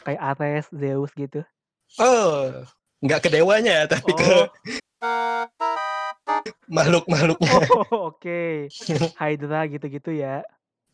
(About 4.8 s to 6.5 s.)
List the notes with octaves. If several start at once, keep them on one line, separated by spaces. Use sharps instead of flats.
A#3 A#4 F5 F#5
E4 A#4 E5 A#5
D#5 G5 B5
D4 D#4 G#4 D5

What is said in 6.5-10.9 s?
makhluk-makhluknya. Oh, oke. Hydra gitu-gitu ya?